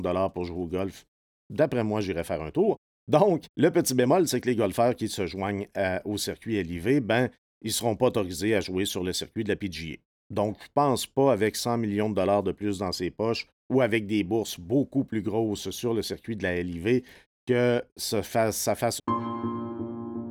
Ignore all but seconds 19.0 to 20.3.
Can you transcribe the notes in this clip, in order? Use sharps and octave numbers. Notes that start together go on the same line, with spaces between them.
A#2 C6
A#2
A#2
A#2